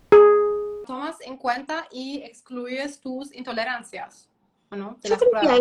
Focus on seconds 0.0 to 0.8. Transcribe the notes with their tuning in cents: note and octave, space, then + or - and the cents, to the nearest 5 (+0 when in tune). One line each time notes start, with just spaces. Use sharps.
G#4 +0